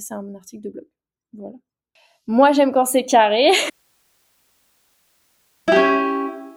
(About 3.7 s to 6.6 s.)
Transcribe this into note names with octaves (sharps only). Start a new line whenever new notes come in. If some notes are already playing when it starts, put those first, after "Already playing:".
C#4 E4 G4